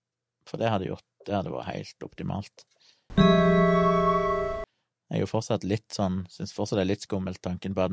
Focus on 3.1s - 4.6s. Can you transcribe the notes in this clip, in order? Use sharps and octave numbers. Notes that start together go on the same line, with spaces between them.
F3 G3 G4 G#4 D#5 E5 C#6